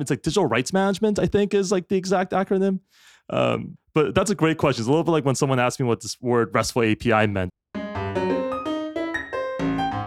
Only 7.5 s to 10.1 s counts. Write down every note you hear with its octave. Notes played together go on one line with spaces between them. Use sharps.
G#3
G2
F#3
C4
D#6
D#4
E4
A#6
C5
A1
G5
G#2